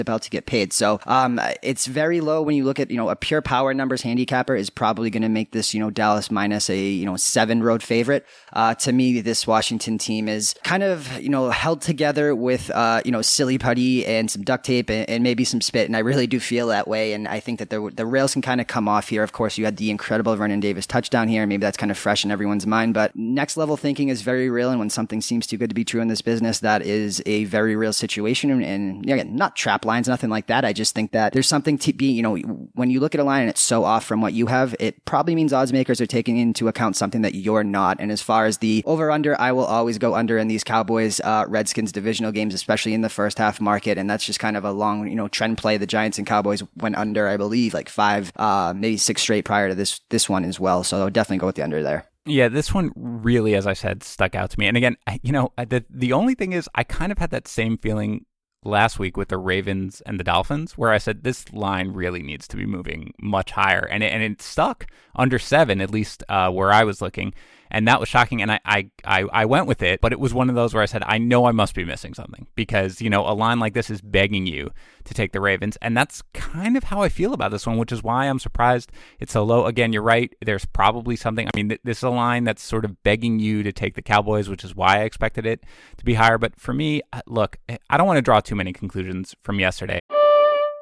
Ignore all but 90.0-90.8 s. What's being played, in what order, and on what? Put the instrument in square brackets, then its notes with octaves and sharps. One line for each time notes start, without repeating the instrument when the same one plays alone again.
[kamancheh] D5